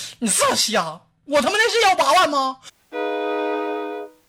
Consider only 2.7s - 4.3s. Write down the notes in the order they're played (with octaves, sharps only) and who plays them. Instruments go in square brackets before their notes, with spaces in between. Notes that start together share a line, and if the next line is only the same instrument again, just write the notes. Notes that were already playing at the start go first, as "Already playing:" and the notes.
[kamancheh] D#4 B4 [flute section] G#4 D#5 F5